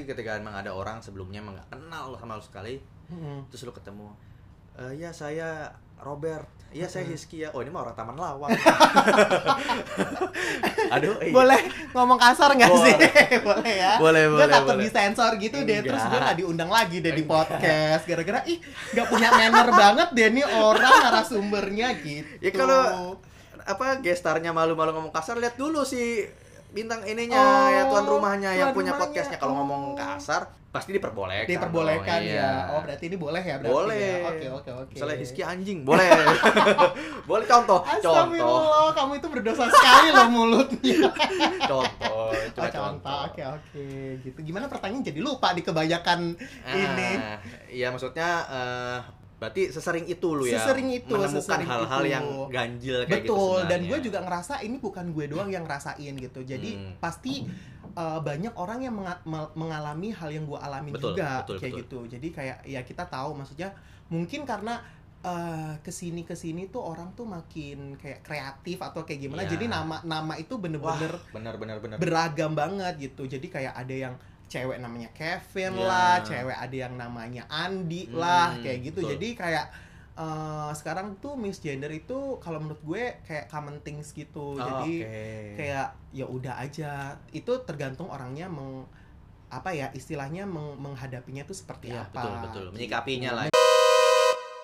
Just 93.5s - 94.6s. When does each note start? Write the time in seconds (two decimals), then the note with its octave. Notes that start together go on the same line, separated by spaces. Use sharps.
93.53 B4 C5 D#5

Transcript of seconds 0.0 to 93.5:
ketika emang ada orang sebelumnya emang gak kenal sama lu sekali, Mm. terus lu ketemu, "Eh, ya saya Robert, iya saya Hizky ya. Oh ini mah orang Taman Lawang. Aduh, iya. Boleh ngomong kasar nggak sih? boleh ya. Boleh, Gue boleh, takut boleh. disensor gitu deh. Terus gue Enggak. nggak diundang lagi deh di Enggak. podcast. Gara-gara ih nggak punya manner banget deh nih orang narasumbernya gitu. Ya kalau apa gestarnya malu-malu ngomong kasar lihat dulu si bintang ininya Oh, ya tuan rumahnya yang tuan punya rumahnya. podcastnya kalau ngomong Oh. kasar pasti diperbolehkan diperbolehkan ya. iya. Oh berarti ini boleh ya berarti boleh ya. Oke oke oke. misalnya Hizky anjing boleh boleh contoh contoh kamu itu berdosa sekali loh mulutnya. contoh Oh, coba contoh. contoh Oke oke gitu. Gimana pertanyaan jadi lupa di kebanyakan ini. Ah, Iya maksudnya eh, berarti sesering itu lu ya Sesering itu, menemukan hal-hal yang ganjil kayak gitu Betul, dan gue juga ngerasa ini bukan gue doang yang ngerasain gitu. Jadi Hmm. pasti uh, banyak orang yang menga- me- mengalami hal yang gue alami Betul, juga betul, kayak betul. gitu. Jadi kayak ya kita tahu maksudnya mungkin karena uh, ke sini ke sini tuh orang tuh makin kayak kreatif atau kayak gimana. Iya. Jadi nama nama itu bener-bener benar beragam banget gitu. Jadi kayak ada yang cewek namanya Kevin Iya. lah, cewek ada yang namanya Andi Hmm, lah, kayak gitu. betul. Jadi kayak eh, sekarang tuh misgender itu kalau menurut gue kayak common things gitu. Oh, Jadi oke. kayak ya udah aja. Itu tergantung orangnya meng apa ya istilahnya meng- menghadapinya tuh seperti Iya, apa betul, betul. gitu. Menyikapinya lah istilah.